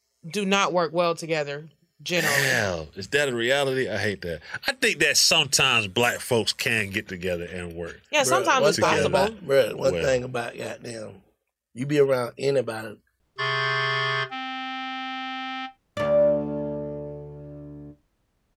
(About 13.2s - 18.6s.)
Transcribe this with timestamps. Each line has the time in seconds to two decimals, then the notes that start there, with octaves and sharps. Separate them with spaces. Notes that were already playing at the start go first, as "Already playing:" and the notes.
13.38 C3 G#4 C6 C#6 G6 A6
14.30 C4
15.97 D2 D5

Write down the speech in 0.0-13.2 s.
do not work well together. Generally, Hell, is that a reality? I hate that. I think that sometimes black folks can get together and work. yeah. Sometimes one it's thing possible. About, bruh, one Well. thing about goddamn, you be around anybody